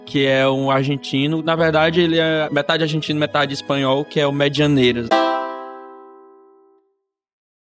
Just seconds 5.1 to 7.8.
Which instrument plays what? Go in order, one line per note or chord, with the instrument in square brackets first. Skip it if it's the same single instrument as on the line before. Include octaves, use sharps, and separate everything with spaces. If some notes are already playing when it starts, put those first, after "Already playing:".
[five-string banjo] C4 E4 G4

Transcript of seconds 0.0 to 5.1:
Que é um argentino, na verdade, ele é metade argentino, metade espanhol, que é o Medianeiras.